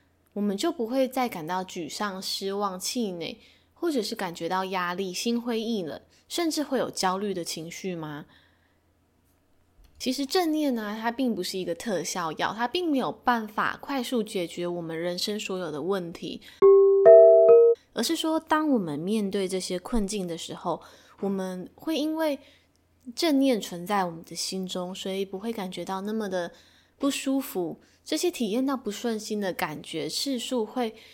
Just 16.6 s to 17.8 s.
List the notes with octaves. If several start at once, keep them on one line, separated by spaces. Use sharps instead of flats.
G4
A#4 E5
A#4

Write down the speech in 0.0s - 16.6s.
我们就不会再感到沮丧、失望、气馁，或者是感觉到压力、心灰意冷，甚至会有焦虑的情绪吗？其实正念呢，它并不是一个特效药，它并没有办法快速解决我们人生所有的问题，